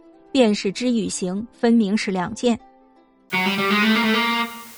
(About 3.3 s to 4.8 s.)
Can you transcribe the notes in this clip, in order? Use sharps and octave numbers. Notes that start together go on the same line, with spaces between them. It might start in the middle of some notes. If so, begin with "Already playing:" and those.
F#3
G3
G3
G#3
A3
A#3
A3
A#3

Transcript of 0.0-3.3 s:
便是知与行分明是两件。”